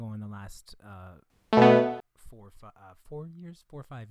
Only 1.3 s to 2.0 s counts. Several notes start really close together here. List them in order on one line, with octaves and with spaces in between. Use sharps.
A3 B2 B3